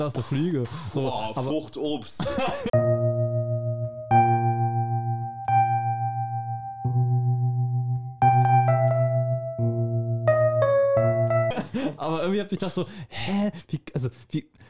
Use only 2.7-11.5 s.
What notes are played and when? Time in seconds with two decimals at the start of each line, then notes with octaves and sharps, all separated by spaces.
2.73 A#2 D#5
4.11 A#2 G5
5.48 A#2 G5
6.85 B2
8.22 B2 G5
8.45 G5
8.68 E5
8.91 E5
9.59 A#2
10.28 D#5
10.62 C#5
10.96 A#2 E5
11.30 E5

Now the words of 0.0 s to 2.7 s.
da ist eine Fliege. So, oh, aber, Frucht, Obst.